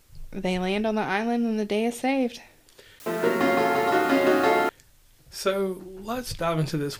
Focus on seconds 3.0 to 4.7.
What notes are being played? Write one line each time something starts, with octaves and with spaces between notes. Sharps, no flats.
F3 A3
F#3 A#3
C#4 F4
F4 A4
F4 A4
F4
D#4 F#4
C#4 F4
D#4 F#4
F4 A4